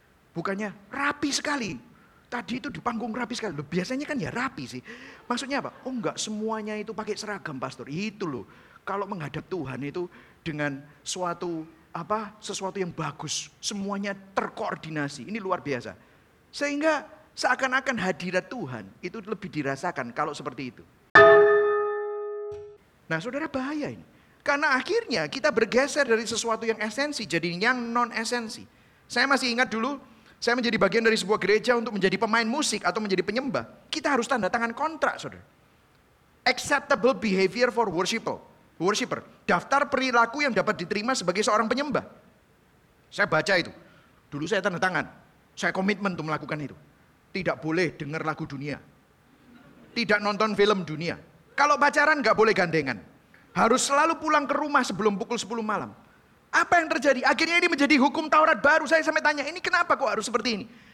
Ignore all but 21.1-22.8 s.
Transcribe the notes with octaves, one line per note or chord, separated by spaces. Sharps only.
G#4 E5 D#6 A6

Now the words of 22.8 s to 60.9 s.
Nah saudara bahaya ini. Karena akhirnya kita bergeser dari sesuatu yang esensi jadi yang non esensi. Saya masih ingat dulu saya menjadi bagian dari sebuah gereja untuk menjadi pemain musik atau menjadi penyembah. Kita harus tanda tangan kontrak, saudara. Acceptable behavior for worshiper. Worshipper. Daftar perilaku yang dapat diterima sebagai seorang penyembah. Saya baca itu. Dulu saya tanda tangan. Saya komitmen untuk melakukan itu. Tidak boleh dengar lagu dunia. Tidak nonton film dunia. Kalau pacaran nggak boleh gandengan. Harus selalu pulang ke rumah sebelum pukul 10 malam. Apa yang terjadi? Akhirnya ini menjadi hukum Taurat baru. Saya sampai tanya, ini kenapa kok harus seperti ini?